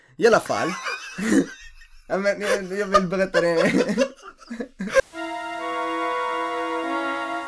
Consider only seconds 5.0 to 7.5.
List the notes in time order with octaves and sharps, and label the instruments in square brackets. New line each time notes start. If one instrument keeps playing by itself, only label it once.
[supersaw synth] E4 F5 A#5
[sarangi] B4 [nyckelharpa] C#6
[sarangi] C#4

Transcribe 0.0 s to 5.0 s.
I alla fall. ja, men, jag, jag vill berätta det.